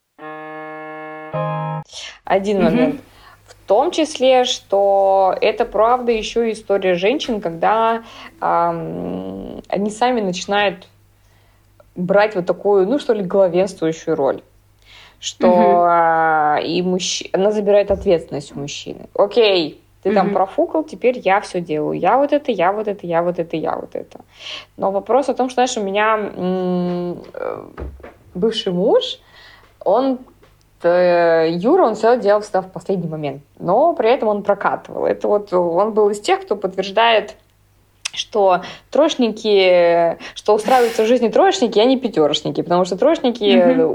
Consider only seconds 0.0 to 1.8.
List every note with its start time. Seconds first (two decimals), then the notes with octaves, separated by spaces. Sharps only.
0.19 D#3
1.34 D#3 C4 D#4 G#5